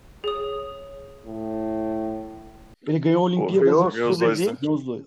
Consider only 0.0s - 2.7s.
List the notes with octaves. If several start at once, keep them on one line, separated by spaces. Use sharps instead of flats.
G#4 C#5 D#6
A2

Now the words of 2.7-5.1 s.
Ele ganhou Olimpíadas ganhou- ganhou os dois, Sub-20, né? ganhou os dois.